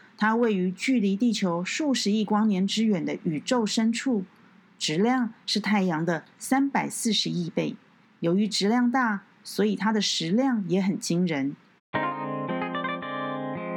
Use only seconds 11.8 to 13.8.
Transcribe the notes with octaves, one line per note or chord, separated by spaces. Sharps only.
D3 G#3 C4 D#4
F4
D#4
F3 G#3 C4
G#4
D5
C5
D5
D3 G#3 C4 D5
F3 G#3 C4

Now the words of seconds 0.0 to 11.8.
它位于距离地球数十亿光年之远的宇宙深处，质量是太阳的三百四十亿倍。由于质量大，所以它的食量也很惊人，